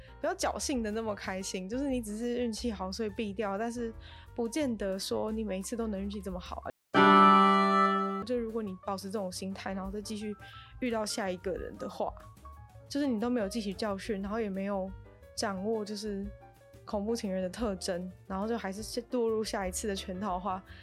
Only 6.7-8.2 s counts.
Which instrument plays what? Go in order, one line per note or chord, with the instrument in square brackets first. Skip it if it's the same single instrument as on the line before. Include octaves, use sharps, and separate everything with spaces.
[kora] G3 D4 G5 [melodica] D5 E5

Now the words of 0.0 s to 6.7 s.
不要侥幸的那么开心，就是你只是运气好所以避掉，但是不见得说你每一次都能运气这么好啊。